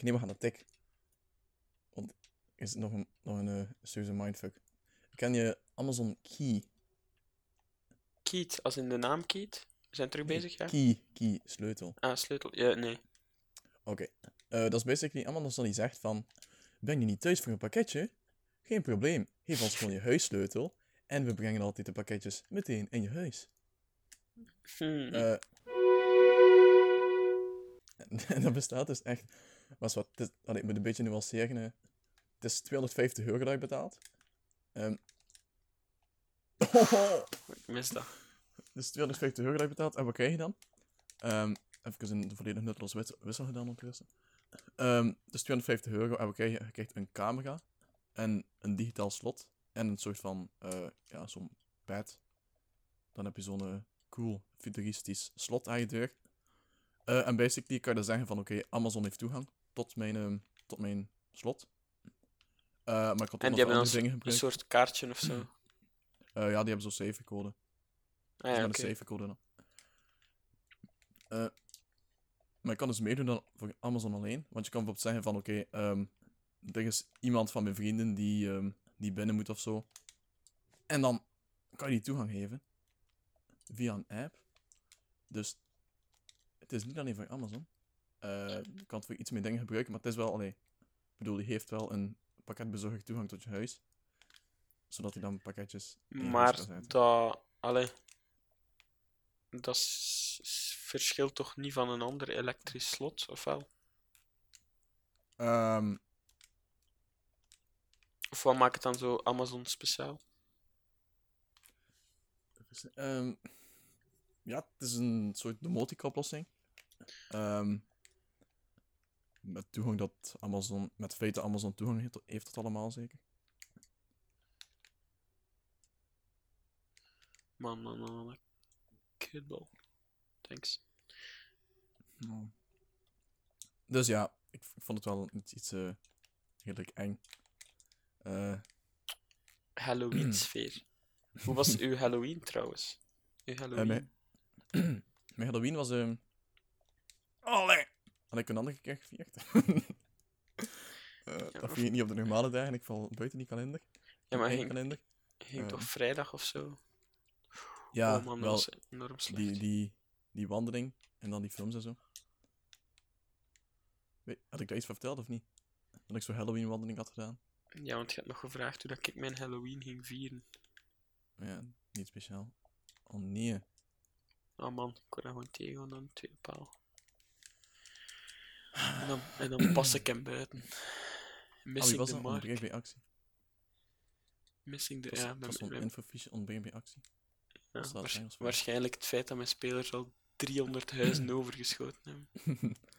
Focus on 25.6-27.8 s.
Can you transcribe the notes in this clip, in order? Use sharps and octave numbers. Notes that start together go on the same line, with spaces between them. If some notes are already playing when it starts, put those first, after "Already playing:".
F#4 B4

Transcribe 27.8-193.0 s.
En dat bestaat dus echt... Was wat, het is- allee, ik moet een beetje nuanceren. hè. Het is 250 euro dat je betaalt. Ehm Ik mis dat. Dus 250 euro dat je betaalt. En wat krijg je dan? Ehm even een volledig nutteloos wissel, gedaan ondertussen. Ehm dus 250 euro. En wat krijg je? Je krijgt een camera. En een digitaal slot. En een soort van... eh, ja, zo'n pad. Dan heb je zo'n eh, cool, futuristisch slot aan je deur. Eh, en basically kan je dan zeggen van... Oké, Amazon heeft toegang tot mijn, ehm, tot mijn slot. Maar ik had En die hebben dan een soort kaartje of zo. Ja, die hebben zo'n save-code. Ah, Dus ja, met oké. een save-code dan. Eh, maar ik kan dus meedoen dan voor Amazon alleen. Want je kan bijvoorbeeld zeggen van, oké, ehm, er is iemand van mijn vrienden die, ehm, die binnen moet of zo. En dan kan je die toegang geven. Via een app. Dus het is niet alleen voor Amazon. Eh, je kan het voor iets meer dingen gebruiken, maar het is wel, allee, ik bedoel, die heeft wel een pakketbezorger toegang tot je huis. Zodat hij dan pakketjes je Maar dat... Allee. Dat verschilt toch niet van een ander elektrisch slot, of wel? Ehm, Of wat maakt het dan zo Amazon speciaal? Ehm, ja, het is een soort domotica-oplossing. Ehm, met toegang dat Amazon, met feite Amazon toegang heeft, heeft het allemaal zeker. Man, man, man, man. Kutbal. Thanks. Dus ja, ik, ik vond het wel iets, eh, redelijk eng. Eh, Halloween-sfeer. Hoe was uw Halloween trouwens? Uw Halloween? mijn- mijn Halloween was... ehm Allee! Had ik een andere keer gevierd. Eh, dat vier ik niet op de normale dagen, ik val buiten die kalender. ja, maar ging, kalender. ging eh, toch vrijdag of zo? Ja, oh man, dat wel, was enorm slecht. die, die, die wandeling en dan die films en zo. Weet, had ik daar iets van verteld of niet? Dat ik zo'n Halloween-wandeling had gedaan? Ja, want je hebt nog gevraagd hoe dat ik mijn Halloween ging vieren. Ja, niet speciaal. Oh nee. Oh man, ik word daar gewoon tegen aan een tweede paal. En dan, en dan pas ik hem buiten. Missing was the dat? mark. Bij actie. Missing was, Ja, was infofiche ontbreekt bij actie. Ja, waarschijnlijk het feit dat mijn spelers al 300 huizen overgeschoten hebben.